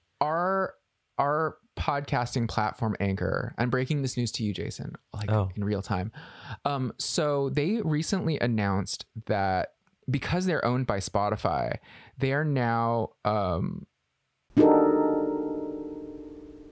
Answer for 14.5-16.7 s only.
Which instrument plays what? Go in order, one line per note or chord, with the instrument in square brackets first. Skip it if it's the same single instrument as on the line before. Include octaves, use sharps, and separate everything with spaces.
[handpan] D4 D#4 F#4 G4 A4 A#4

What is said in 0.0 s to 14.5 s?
our our podcasting platform anchor i'm breaking this news to you jason like Oh. in real time um so they recently announced that because they're owned by spotify they are now um